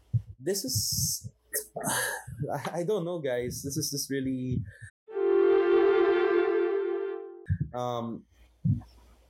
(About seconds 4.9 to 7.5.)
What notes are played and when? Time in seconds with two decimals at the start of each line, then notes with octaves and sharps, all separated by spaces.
5.12 F4 G4 A4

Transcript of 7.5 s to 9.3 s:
um,